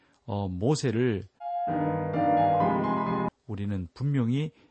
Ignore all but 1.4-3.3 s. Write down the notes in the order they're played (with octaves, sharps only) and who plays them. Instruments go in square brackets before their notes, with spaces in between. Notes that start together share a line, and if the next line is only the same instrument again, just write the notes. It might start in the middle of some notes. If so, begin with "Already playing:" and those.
Already playing: [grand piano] F5 G#5
G2 D#3 B3
G2 D#3 B3 D5 F5
F5 G#5
C6
C3 F3 G#3 G5 B5
G#5 C6
B5
C3 F3 G#3 G#5 C6